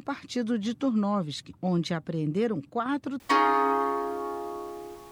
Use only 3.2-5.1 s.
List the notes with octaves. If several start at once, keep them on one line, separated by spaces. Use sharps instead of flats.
C#4 D#4 F4 G#4